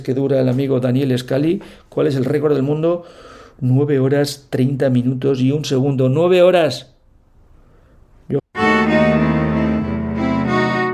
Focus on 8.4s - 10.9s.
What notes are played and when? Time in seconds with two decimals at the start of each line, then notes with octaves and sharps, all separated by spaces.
8.57 D#2 D#3 A3 F#4 A4
8.88 D#4 F#4
9.20 C4 E4
9.52 C4 E4
9.83 E2 C3 F#3 A3
10.15 C4 E4
10.46 D#4 F#4